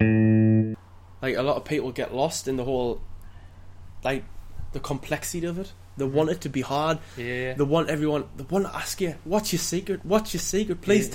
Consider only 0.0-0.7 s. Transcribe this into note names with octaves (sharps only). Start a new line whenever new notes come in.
A2